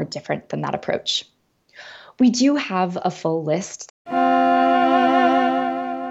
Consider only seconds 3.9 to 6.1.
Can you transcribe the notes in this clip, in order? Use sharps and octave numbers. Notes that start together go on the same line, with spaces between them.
C4 F4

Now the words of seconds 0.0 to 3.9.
different than that approach. We do have a full list